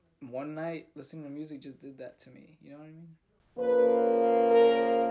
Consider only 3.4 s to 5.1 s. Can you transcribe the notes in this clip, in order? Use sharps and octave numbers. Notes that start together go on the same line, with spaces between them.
C#3 F3 A#3 B4
A#4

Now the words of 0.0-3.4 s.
one night listening to music just did that to me. You know what I mean?